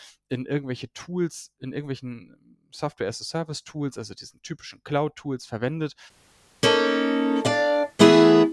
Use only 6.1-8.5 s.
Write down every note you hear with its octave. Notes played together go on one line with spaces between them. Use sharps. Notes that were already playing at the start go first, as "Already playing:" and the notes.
A#3 C#4 D#4 A4
D4 D5 F5
E3 A3 B3 E4 G#4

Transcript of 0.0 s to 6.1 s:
in irgendwelche Tools, in irgendwelchen Software-as-a-Service-Tools, also diesen typischen Cloud-Tools verwendet